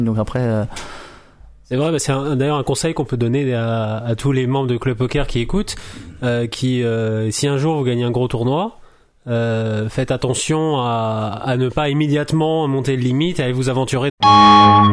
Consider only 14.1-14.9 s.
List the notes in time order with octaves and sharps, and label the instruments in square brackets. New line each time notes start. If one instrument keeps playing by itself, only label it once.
[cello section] G#2 [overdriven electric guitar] G#5 [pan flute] C#6